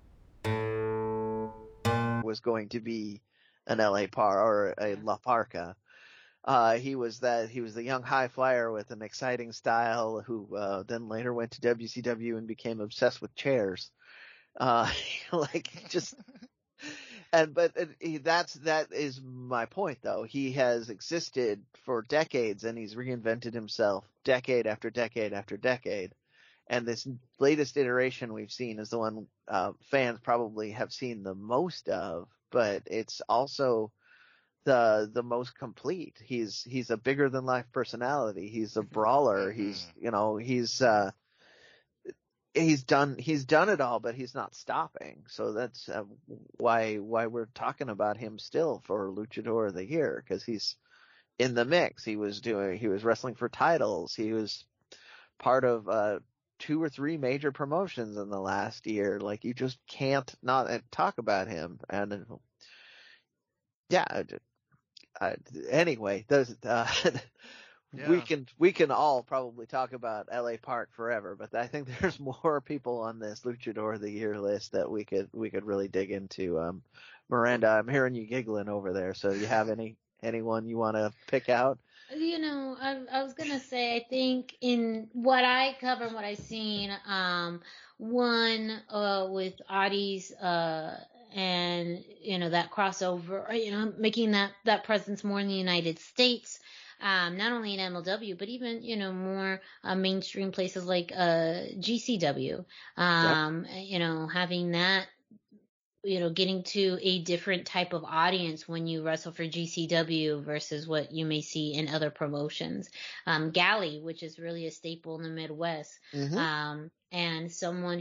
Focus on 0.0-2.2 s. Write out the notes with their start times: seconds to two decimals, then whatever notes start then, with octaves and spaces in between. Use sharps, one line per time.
0.45 A2
1.85 A#2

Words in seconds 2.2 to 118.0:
was going to be an LA Par or a La Parca. Uh, he was that, he was the young high flyer with an exciting style who, uh, then later went to WCW and became obsessed with chairs. Uh, like just, and, but uh, he, that's, that is my point though. He has existed for decades and he's reinvented himself decade after decade after decade. And this latest iteration we've seen is the one, uh, fans probably have seen the most of, but it's also, the the most complete. He's he's a bigger than life personality. He's a brawler. He's you know he's uh he's done he's done it all, but he's not stopping. So that's uh, why why we're talking about him still for Luchador of the Year because he's in the mix. He was doing he was wrestling for titles. He was part of uh two or three major promotions in the last year. Like you just can't not uh, talk about him and. uh, yeah, uh, anyway, those uh, we can we can all probably talk about L.A. Park forever, but I think there's more people on this Luchador of the Year list that we could we could really dig into. Um, Miranda, I'm hearing you giggling over there. So you have any anyone you want to pick out? You know, I, I was gonna say, I think in what I cover and what I've seen, um, one uh, with Audie's uh, and you know that crossover, you know, making that that presence more in the United States. Um, not only in MLW, but even, you know, more uh, mainstream places like uh, GCW. Um, You know, having that you know, getting to a different type of audience when you wrestle for GCW versus what you may see in other promotions. Um, Galley, which is really a staple in the Midwest, Mhm. um, and someone